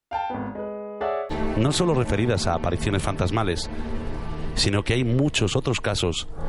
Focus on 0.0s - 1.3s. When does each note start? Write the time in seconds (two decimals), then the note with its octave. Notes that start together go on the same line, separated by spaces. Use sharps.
0.11 F5 G5 A5
0.30 G#1 B3
0.55 G#3 B4
1.01 G#4 C#5 D5 E5 F#5